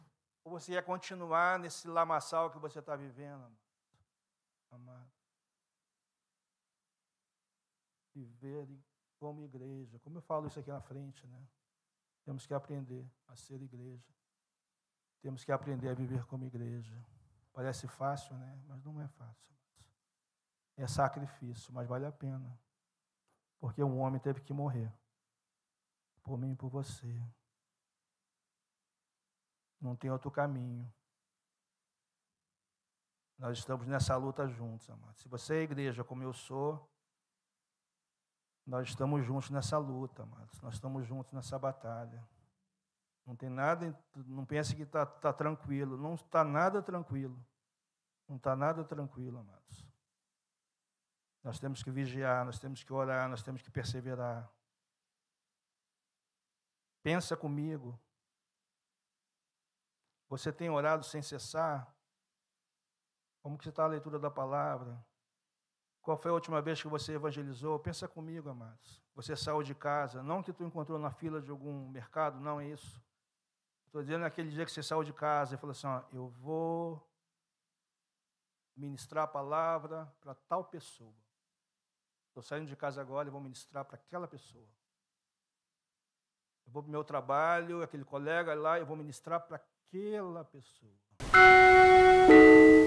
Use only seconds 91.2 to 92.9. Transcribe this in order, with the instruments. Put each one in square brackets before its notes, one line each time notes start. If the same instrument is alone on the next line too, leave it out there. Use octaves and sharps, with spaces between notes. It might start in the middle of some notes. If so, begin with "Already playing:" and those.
[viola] F#4 [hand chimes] E6 F#6 C7
[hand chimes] D#4 A4 B6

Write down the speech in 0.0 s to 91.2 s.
Ou você ia continuar nesse lamaçal que você está vivendo, amado. Viver como igreja. Como eu falo isso aqui na frente, né? Temos que aprender a ser igreja. Temos que aprender a viver como igreja. Parece fácil, né? Mas não é fácil. É sacrifício, mas vale a pena. Porque um homem teve que morrer. Por mim e por você. Não tem outro caminho. Nós estamos nessa luta juntos, amado. Se você é igreja como eu sou, nós estamos juntos nessa luta, amados. Nós estamos juntos nessa batalha. Não tem nada, não pense que está tá tranquilo. Não está nada tranquilo. Não está nada tranquilo, amados. Nós temos que vigiar, nós temos que orar, nós temos que perseverar. Pensa comigo. Você tem orado sem cessar? Como que está a leitura da palavra? Qual foi a última vez que você evangelizou? Pensa comigo, amados. Você saiu de casa, não que tu encontrou na fila de algum mercado, não é isso. Estou dizendo aquele dia que você saiu de casa e falou assim: ó, eu vou ministrar a palavra para tal pessoa. Estou saindo de casa agora e vou ministrar para aquela pessoa. Eu vou para o meu trabalho, aquele colega lá, eu vou ministrar para aquela pessoa.